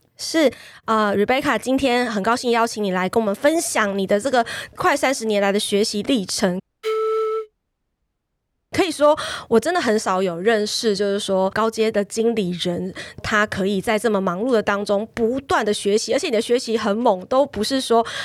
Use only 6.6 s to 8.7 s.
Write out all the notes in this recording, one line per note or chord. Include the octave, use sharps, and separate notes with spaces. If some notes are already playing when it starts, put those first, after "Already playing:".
A4